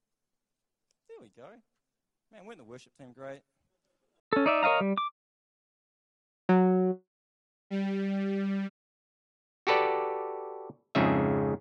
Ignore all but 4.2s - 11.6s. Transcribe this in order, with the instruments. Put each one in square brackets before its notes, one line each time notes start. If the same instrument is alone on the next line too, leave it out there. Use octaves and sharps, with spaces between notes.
[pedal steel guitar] C#4 A4
D#4 D5 E5
A#4 C#5 D#5 F5 A#5
G3
D6
[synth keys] F#3
[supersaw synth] G3
[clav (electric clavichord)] F#4 G4 A4 B4 D5
F2 G#2 C#3 G#4 E5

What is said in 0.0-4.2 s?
There we go. Man, weren't the worship team great?